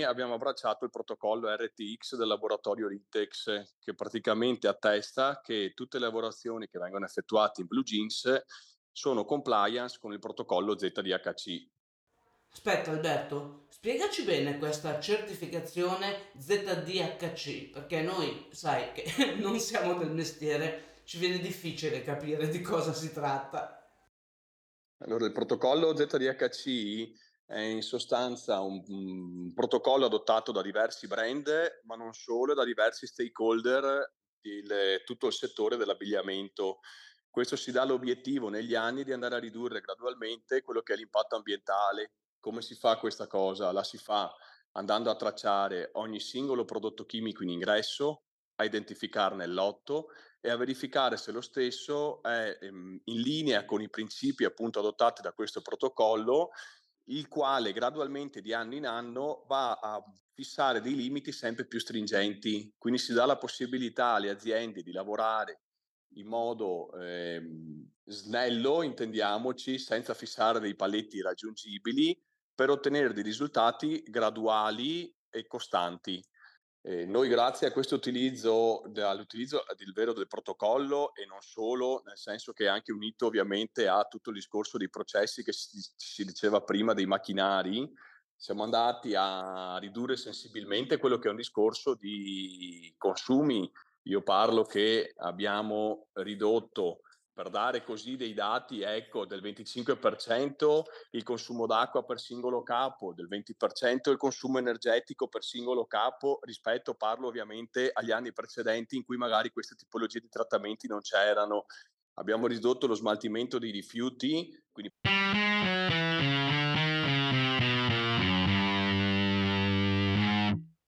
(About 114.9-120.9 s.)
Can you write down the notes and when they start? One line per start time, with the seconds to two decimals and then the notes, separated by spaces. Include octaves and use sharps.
115.06 G3
115.34 G#3
115.62 F#3
115.90 E3
116.19 C#3
116.48 D3
116.75 D#3
117.04 C#3
117.32 C3
117.60 B2
117.90 A#2
118.18 F#2
118.47 G2
120.16 G#2